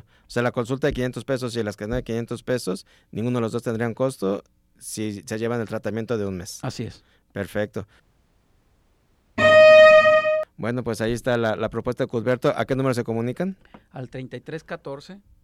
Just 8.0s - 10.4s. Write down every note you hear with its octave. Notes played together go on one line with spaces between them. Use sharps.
D#5